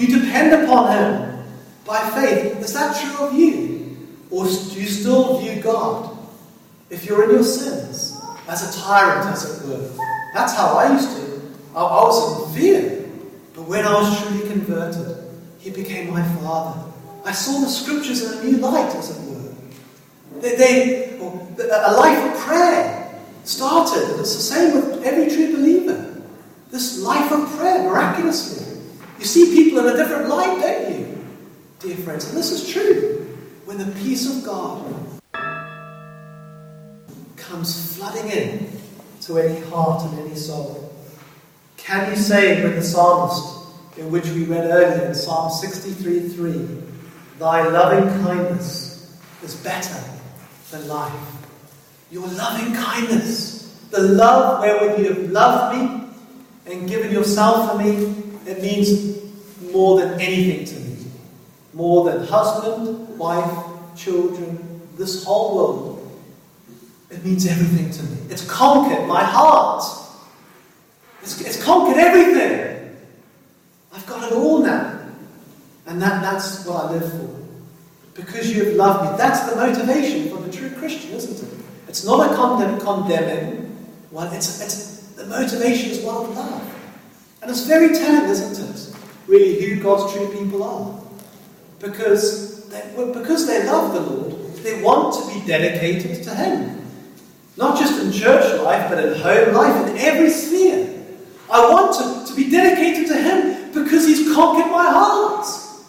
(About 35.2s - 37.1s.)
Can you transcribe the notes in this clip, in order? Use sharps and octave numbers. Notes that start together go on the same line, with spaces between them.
D#3 G#3 E5 D6 E6 G#6 A6 E7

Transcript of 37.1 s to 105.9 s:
comes flooding in to any heart and any soul. Can you say with the psalmist, in which we read earlier in Psalm 63 3, Thy loving kindness is better than life? Your loving kindness, the love wherewith you have loved me and given yourself for me, it means more than anything to me. More than husband, wife, children, this whole world. It means everything to me. It's conquered my heart. It's, it's conquered everything. I've got it all now. And that, that's what I live for. Because you have loved me. That's the motivation for the true Christian, isn't it? It's not a condemn, condemning one, it's, it's, the motivation is one of love. And it's very telling, isn't it? Really, who God's true people are. Because they, because they love the Lord, they want to be dedicated to Him. Not just in church life, but in home life, in every sphere. I want to, to be dedicated to Him because He's conquered my heart.